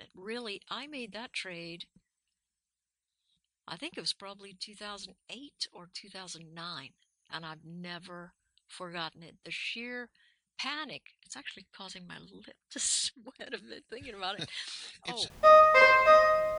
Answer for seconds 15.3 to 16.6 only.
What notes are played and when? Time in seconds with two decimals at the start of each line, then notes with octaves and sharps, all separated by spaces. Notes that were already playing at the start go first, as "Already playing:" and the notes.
15.44 D#5
15.75 C5
16.06 D#5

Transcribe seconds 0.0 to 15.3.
it. Really, I made that trade, I think it was probably 2008 or 2009. And I've never forgotten it. The sheer panic. It's actually causing my lip to sweat a bit thinking about it. It's oh,